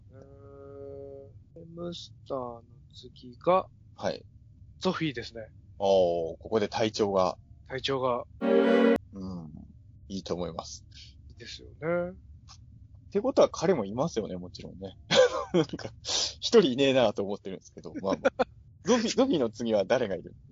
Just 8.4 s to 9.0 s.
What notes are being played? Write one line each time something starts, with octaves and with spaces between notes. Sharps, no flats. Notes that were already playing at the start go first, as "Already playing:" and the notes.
Already playing: G3 A#3 C#4
B4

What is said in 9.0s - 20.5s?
うん、いいと思います。いいですよね。ってことは彼もいますよね、もちろんね。なんか、一人いねえなと思ってるんですけど、まあまあ。ゾフィ、ゾフィの次は誰がいる